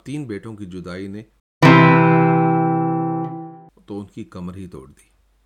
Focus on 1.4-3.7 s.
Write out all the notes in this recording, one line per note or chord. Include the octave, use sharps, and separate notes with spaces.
C3 E3